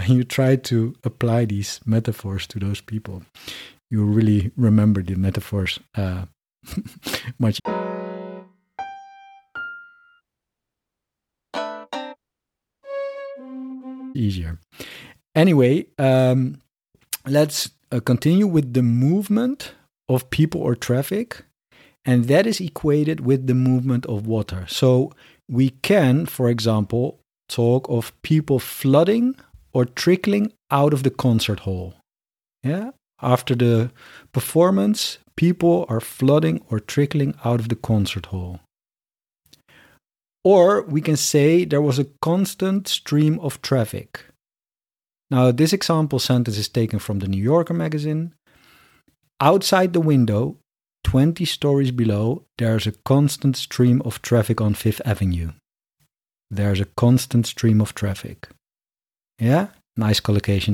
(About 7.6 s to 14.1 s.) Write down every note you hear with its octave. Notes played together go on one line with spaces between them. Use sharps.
F#3 G#3 B4 A#5
G5
F6
A3 D4 B4 E5
C4 D4 A#5
C#5
C4
C4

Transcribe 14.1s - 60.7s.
easier. Anyway, um, let's uh, continue with the movement of people or traffic, and that is equated with the movement of water. So we can, for example, talk of people flooding or trickling out of the concert hall. Yeah, after the performance, people are flooding or trickling out of the concert hall. Or we can say there was a constant stream of traffic. Now, this example sentence is taken from the New Yorker magazine. Outside the window, 20 stories below, there's a constant stream of traffic on Fifth Avenue. There's a constant stream of traffic. Yeah, nice collocation